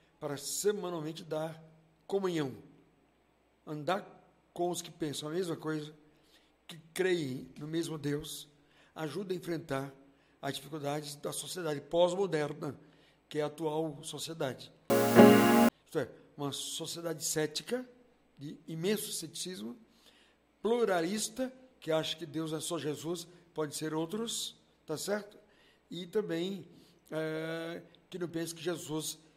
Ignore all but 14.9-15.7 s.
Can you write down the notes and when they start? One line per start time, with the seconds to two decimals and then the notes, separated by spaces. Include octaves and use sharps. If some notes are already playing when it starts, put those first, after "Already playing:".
Already playing: A#2 G#3 C#4
15.16 A#2 G#3 C#4